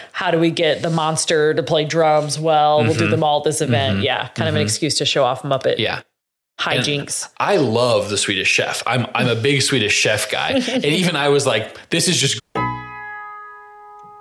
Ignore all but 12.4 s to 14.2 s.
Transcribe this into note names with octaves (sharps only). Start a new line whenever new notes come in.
B1 G#4 B5